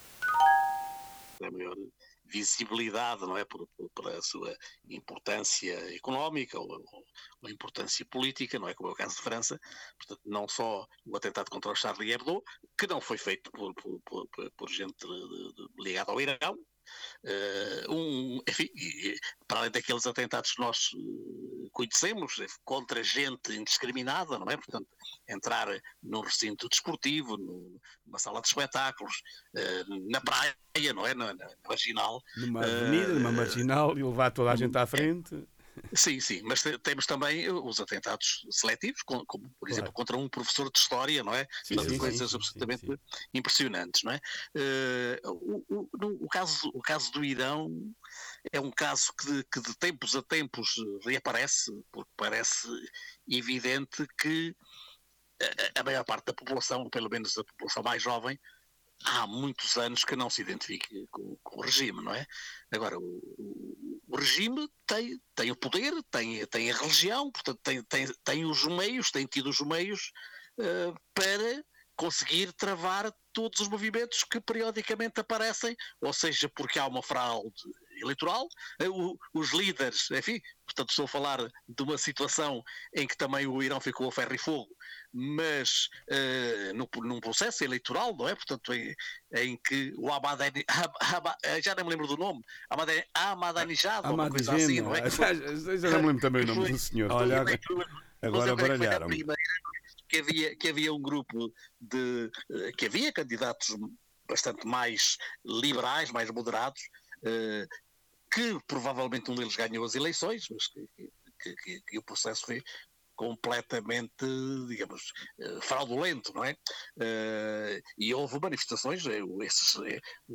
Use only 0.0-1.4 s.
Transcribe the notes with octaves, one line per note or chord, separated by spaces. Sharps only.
F#6
D#6
A#5
G5
G#6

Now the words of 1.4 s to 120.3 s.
têm maior visibilidade, não é? Por, por- pela sua importância económica ou, ou, ou importância política, não é? Como é o caso de França. Portanto, não só o atentado contra o Charlie Hebdo, que não foi feito por, por, gente ligada ao Irão, um, enfim, para além daqueles atentados que nós eh, conhecemos, eh, contra gente indiscriminada, não é? Portanto, entrar num recinto desportivo, num- numa sala de espetáculos, eh, na praia, não é? Na, na, na marginal. Numa avenida, numa Eh, marginal e levar toda a gente à frente. Sim, sim, mas te- temos também os atentados seletivos, com- como, por exemplo, contra um professor de história, não é? Sim, sim, coisas sim, absolutamente sim, impressionantes, não é? Eh, o, o- o caso, o caso do Irão é um caso que de, que de tempos a tempos reaparece, porque parece evidente que a, a maior parte da população, pelo menos a população mais jovem, há muitos anos que não se identifica com, com o regime, não é? Agora, o, o- o regime tem, tem o poder, tem, tem a religião, portanto, tem, tem, tem os meios, tem tido os meios eh, para conseguir travar todos os movimentos que periodicamente aparecem, ou seja, porque há uma fraude eleitoral, eh, o- os líderes, enfim, portanto estou a falar de uma situação em que também o Irão ficou a ferro e fogo, mas eh, no- num processo eleitoral, não é? Portanto, em, em que o Ahmadine, Ahmad- já nem me lembro do nome, Ahmadinejad, ou uma coisa assim, não é? Já, já- já não me lembro também o nome do senhor. Olha, agora foi na baralharam. que havia, que havia um grupo de. eh, que havia candidatos bastante mais liberais, mais moderados, eh, que provavelmente um deles ganhou as eleições, mas que, que- que- que o processo foi completamente, digamos, eh, fraudulento, não é? Eh, e houve manifestações, eh, esses,